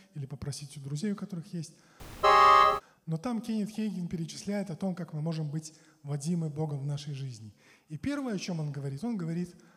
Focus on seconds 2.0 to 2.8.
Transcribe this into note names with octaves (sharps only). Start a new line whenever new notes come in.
G4 G#4 C#5 D#5 C6 E6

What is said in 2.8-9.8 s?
Но там Кеннет Хейген перечисляет о том, как мы можем быть водимы Богом в нашей жизни. И первое, о чем он говорит, он говорит